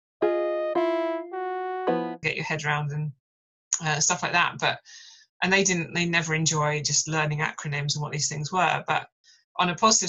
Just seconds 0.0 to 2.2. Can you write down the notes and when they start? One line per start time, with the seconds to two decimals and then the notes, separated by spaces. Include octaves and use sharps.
0.22 F4 G#4 D#5
0.75 E4 F4
1.33 F#4
1.87 F3 B3 E4